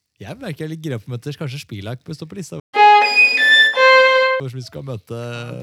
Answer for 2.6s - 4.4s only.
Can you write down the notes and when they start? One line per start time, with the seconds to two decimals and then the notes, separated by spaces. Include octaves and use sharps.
2.75 G#4
3.04 D#7
3.40 A6
3.76 C5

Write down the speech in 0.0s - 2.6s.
Jeg merker jeg er litt gira på å møte kanskje Spilak bør stå på lista